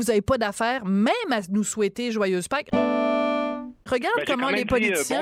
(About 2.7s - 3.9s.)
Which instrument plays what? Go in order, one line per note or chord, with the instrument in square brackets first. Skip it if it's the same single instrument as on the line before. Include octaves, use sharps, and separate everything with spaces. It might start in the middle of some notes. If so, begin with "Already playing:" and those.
[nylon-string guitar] A3 B4 E5 [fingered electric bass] B3 [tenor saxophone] D4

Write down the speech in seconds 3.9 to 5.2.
Regarde Ben, comment les euh, politiciens...